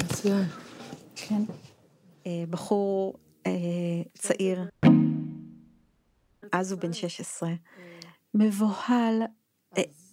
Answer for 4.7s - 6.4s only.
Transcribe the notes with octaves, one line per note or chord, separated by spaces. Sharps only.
D#3 F#3 A#3 C4 D#4